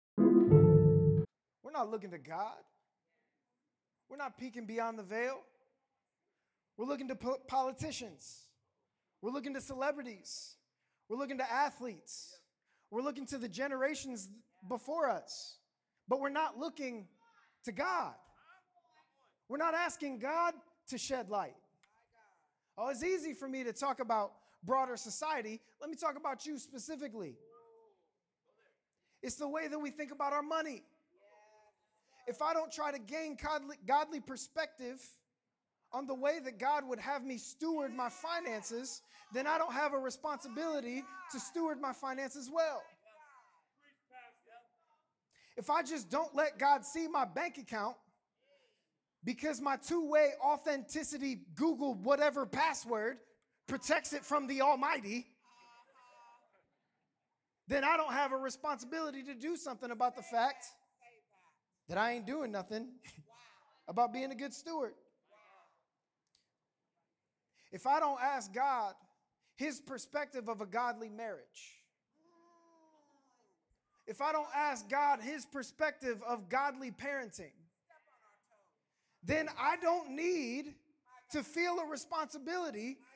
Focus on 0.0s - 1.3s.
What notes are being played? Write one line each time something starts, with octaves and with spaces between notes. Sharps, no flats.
G#3 B3 E4 F4
D2 G#2 D3 D#3 F3 A4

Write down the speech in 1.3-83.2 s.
We're not looking to God. We're not peeking beyond the veil. We're looking to po- politicians. We're looking to celebrities. We're looking to athletes. We're looking to the generations before us. But we're not looking to God. We're not asking God to shed light. Oh, it's easy for me to talk about broader society. Let me talk about you specifically. It's the way that we think about our money if I don't try to gain godly, godly perspective on the way that God would have me steward my finances, then I don't have a responsibility to steward my finances well. If I just don't let God see my bank account because my two way authenticity Google whatever password protects it from the Almighty, then I don't have a responsibility to do something about the fact that I ain't doing nothing about being a good steward. If I don't ask God his perspective of a godly marriage, if I don't ask God his perspective of godly parenting, then I don't need to feel a responsibility